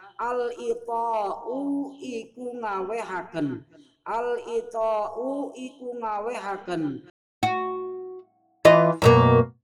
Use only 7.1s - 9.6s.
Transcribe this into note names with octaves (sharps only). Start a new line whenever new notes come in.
F#4
E3 F4 D#5
F#2 B2 A#3